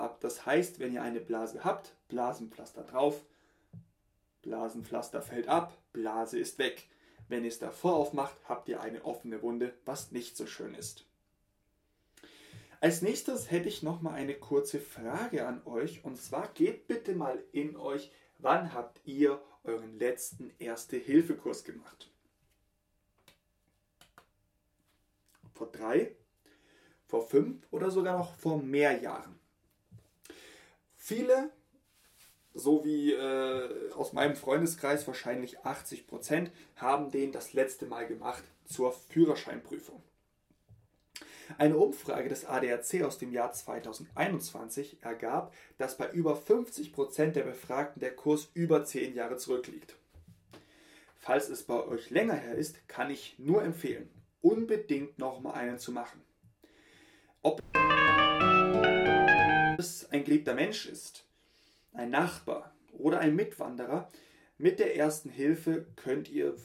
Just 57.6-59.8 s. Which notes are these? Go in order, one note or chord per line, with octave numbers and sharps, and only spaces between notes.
D#3 C5
D5
C#5
D#3
D5
F#3 E5
A3
F#5
D#3 G5
G#5
D#3
G5